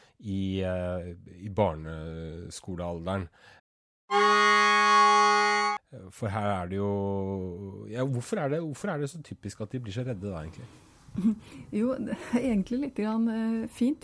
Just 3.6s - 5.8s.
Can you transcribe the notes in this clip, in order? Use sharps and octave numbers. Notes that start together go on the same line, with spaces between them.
G#3 G#4 C#6